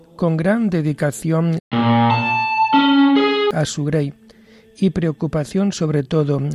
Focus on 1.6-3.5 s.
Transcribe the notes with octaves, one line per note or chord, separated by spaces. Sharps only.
A#2
A5
C#4
G#4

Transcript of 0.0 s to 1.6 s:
con gran dedicación